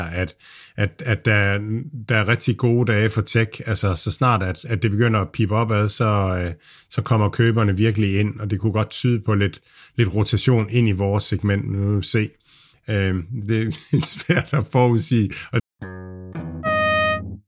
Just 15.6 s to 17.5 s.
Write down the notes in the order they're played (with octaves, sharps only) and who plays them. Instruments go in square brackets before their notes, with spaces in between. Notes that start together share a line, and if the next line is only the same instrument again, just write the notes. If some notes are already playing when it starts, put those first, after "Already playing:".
[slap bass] F#2
E2 D#3 E3
[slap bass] F2 G#2 [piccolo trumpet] D#5